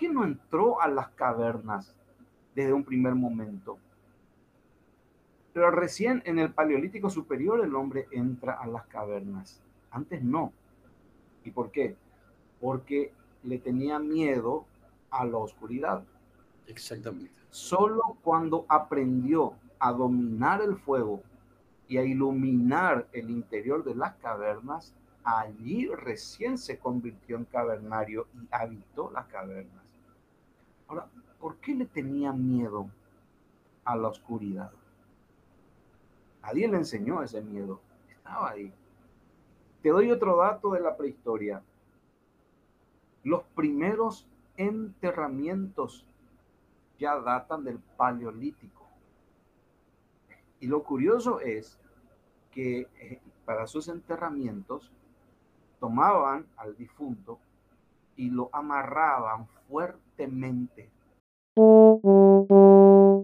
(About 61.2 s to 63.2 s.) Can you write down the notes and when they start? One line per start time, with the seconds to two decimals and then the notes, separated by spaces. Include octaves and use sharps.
61.57 A3
62.05 G3
62.51 G3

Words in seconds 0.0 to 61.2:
qué no entró a las cavernas desde un primer momento? Pero recién en el Paleolítico Superior el hombre entra a las cavernas. Antes no. ¿Y por qué? Porque le tenía miedo a la oscuridad. Exactamente. Solo cuando aprendió a dominar el fuego y a iluminar el interior de las cavernas, allí recién se convirtió en cavernario y habitó las cavernas. Ahora, ¿por qué le tenía miedo a la oscuridad? Nadie le enseñó ese miedo, estaba ahí. Te doy otro dato de la prehistoria. Los primeros enterramientos ya datan del Paleolítico. Y lo curioso es que eh, para sus enterramientos tomaban al difunto y lo amarraban fuertemente,